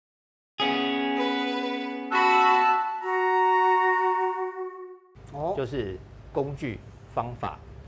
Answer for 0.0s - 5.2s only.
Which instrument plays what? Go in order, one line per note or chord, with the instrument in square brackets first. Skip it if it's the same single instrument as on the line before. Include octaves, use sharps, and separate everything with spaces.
[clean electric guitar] B3 C#4 G#4
[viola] B4
[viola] F#4 B5 [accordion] A5 E6 F#6
[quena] F#4 [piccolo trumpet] A#5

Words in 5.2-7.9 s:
哦，就是工具、方法